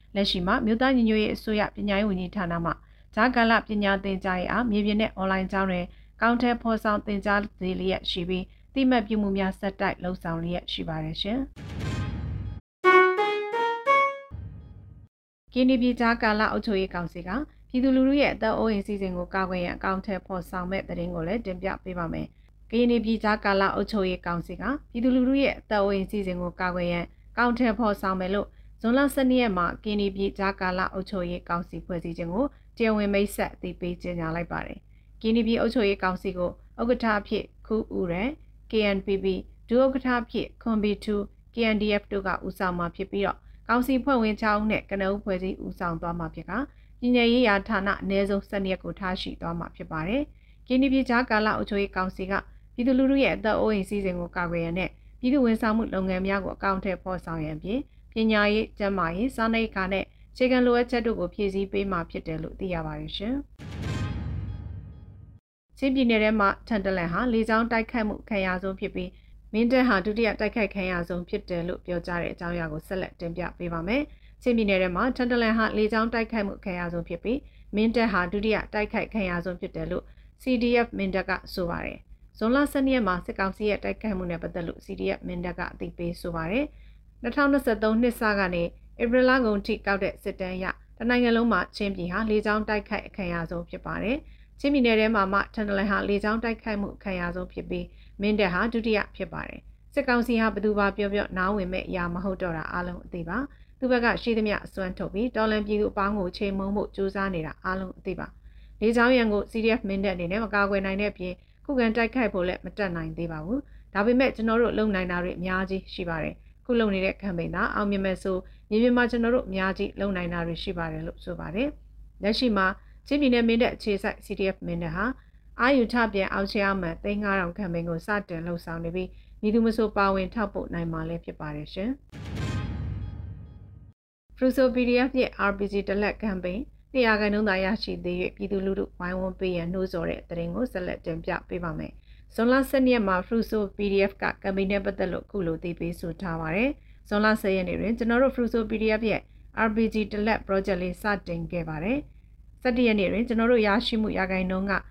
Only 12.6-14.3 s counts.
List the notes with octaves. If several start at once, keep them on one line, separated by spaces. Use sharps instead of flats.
F#4
G#4
A#4
C#5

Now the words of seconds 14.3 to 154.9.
ကင်းဒီပြည်ကြားကာလအုပ်ချုပ်ရေးကောင်စီကပြည်သူလူထုရဲ့အသက်အိုးအိမ်စီစဉ်ကိုကာကွယ်ရန်အကောင့်ထဲဖော်ဆောင်မဲ့တဲ့ရင်ကိုလည်းတင်ပြပေးပါမယ်။ကင်းဒီပြည်ကြားကာလအုပ်ချုပ်ရေးကောင်စီကပြည်သူလူထုရဲ့အသက်အိုးအိမ်စီစဉ်ကိုကာကွယ်ရန်အကောင့်ထဲဖော်ဆောင်မယ်လို့ ဇွန်လ12ရက်မှာကင်းဒီပြည်ကြားကာလအုပ်ချုပ်ရေးကောင်စီဖွဲ့စည်းခြင်းကို တရားဝင်မိတ်ဆက်အသိပေးကြေညာလိုက်ပါတယ်။ကင်းဒီပြည်အုပ်ချုပ်ရေးကောင်စီကိုဥက္ကဋ္ဌအဖြစ်ခူးဦးရန် KNPB ဒုဥက္ကဋ္ဌအဖြစ်ခွန်ဘီ2 KNDF တို့ကဦးဆောင်မှာဖြစ်ပြီးတော့ ကောင်စီဖွဲ့ဝင်6ဦးနဲ့ကနအုပ်ဖွဲ့စည်းဦးဆောင်သွားမှာဖြစ်က ပြည်내ရေးရာဌာနအ ਨੇ ဆုံး7ရက်ကိုထားရှိသွားမှာဖြစ်ပါတယ်။ ကင်းဒီပြည်ကြားကာလအုပ်ချုပ်ရေးကောင်စီကပြည်သူလူထုရဲ့အသက်အိုးအိမ်စီစဉ်ကိုကာကွယ်ရန်နဲ့ပြည်သူဝန်ဆောင်မှုလုပ်ငန်းများကိုအကောင့်ထဲပေါ်ဆောင်ရန်ဖြင့်ပညာရေး၊ကျန်းမာရေး၊စားနပ်ရိက္ခာနဲ့ခြေခံလိုအပ်ချက်တို့ကိုဖြည့်ဆည်းပေးမှာဖြစ်တယ်လို့သိရပါတယ်ရှင်။ချင်းပြည်နယ်ထဲမှာထန်တလန်ဟာလေကြောင်းတိုက်ခတ်မှုခံရဆုံးဖြစ်ပြီးမင်းတပ်ဟာဒုတိယတိုက်ခိုက်ခံရဆုံးဖြစ်တယ်လို့ပြောကြားတဲ့အကြောင်းအရာကိုဆက်လက်တင်ပြပေးပါမယ်။ချင်းပြည်နယ်ထဲမှာထန်တလန်ဟာလေကြောင်းတိုက်ခိုက်မှုခံရဆုံးဖြစ်ပြီးမင်းတပ်ဟာဒုတိယတိုက်ခိုက်ခံရဆုံးဖြစ်တယ်လို့ CDF မင်းတပ်ကဆိုပါတယ်။ ဇွန်လ12ရက်မှာစစ်ကောင်စီရဲ့တိုက်ခိုက်မှုနဲ့ပတ်သက်လို့ CDF မင်းတပ်ကအသိပေးဆိုပါတယ်။ 2023နှစ်စကနေ ဧပြီလကုန်ထိကောက်တဲ့စစ်တမ်းအရတနိုင်ငံလုံးမှာချင်းပြည်ဟာလေကြောင်းတိုက်ခိုက်အခမ်းအဆုံးဖြစ်ပါတယ်။ချင်းပြည်နယ်ထဲမှာမှထန်တလန်ဟာလေကြောင်းတိုက်ခိုက်မှုအခမ်းအဆုံးဖြစ်ပြီးမင်းတပ်ဟာဒုတိယဖြစ်ပါတယ်။စစ်ကောင်စီဟာဘသူပါပြောပြောနားဝင်မဲ့အရာမဟုတ်တော့တာအလုံးအသိပါ။သူဘက်ကရှိသမျှအစွမ်းထုတ်ပြီးတော်လန်ပြည်သူအပေါင်းကိုချိန်မုံမှုစူးစမ်းနေတာအလုံးအသိပါ။ လေကြောင်းရန်ကို CDF မင်းတပ်အနေနဲ့မကာကွယ်နိုင်တဲ့ပြင် ခုခံတိုက်ခိုက်ဖို့လည်းမတက်နိုင်သေးပါဘူး။ ဒါပေမဲ့ကျွန်တော်တို့လုံနိုင်တာတွေအများကြီးရှိပါတယ်။ခုလုပ်နေတဲ့ campaign သာအောင်မြင်မဲ့ဆို မြေပြင်မှာကျွန်တော်တို့အများကြီးလုပ်နိုင်တာတွေရှိပါတယ်လို့ဆိုပါတယ်။လက်ရှိမှာ ချင်းပြည်နယ်မင်းတပ်အခြေစိုက် CDF မင်းတပ်ဟာ အာယူထပြန်အောင်ချရမှန်3000 campaign ကိုစတင်လှုပ်ဆောင်နေပြီး မိသူမဆိုပါဝင်ထောက်ပို့နိုင်မှာလည်းဖြစ်ပါတယ်ရှင်။ Fruso PDF ရဲ့ RPG တလက် campaign တရားကန်နှုန်းသာရရှိသေး၍ပြည်သူလူထုဝိုင်းဝန်းပေးရန်နှိုးဆော်တဲ့တရင်ကိုဆက်လက်တင်ပြပေးပါမယ်။ ဇွန်လ10ရက်မှာ Fruso PDF ကကမ်ပိန်းနဲ့ပတ်သက်လို့ခုလိုသိပေးဆိုထားပါတယ်။ ဇွန်လ10ရက်နေ့တွင်ကျွန်တော်တို့ Fruso PDF ရဲ့ RPG တလက် project လေးစတင်ခဲ့ပါတယ်။ 17ရက်နေ့တွင်ကျွန်တော်တို့ရရှိမှုရဂိုင်နှုန်းက